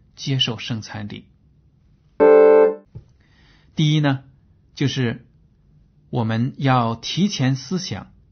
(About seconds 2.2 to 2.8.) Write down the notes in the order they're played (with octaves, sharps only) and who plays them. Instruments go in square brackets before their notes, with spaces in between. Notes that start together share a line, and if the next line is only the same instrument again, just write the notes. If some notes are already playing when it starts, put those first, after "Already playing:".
Already playing: [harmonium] G3 D4 A4 C5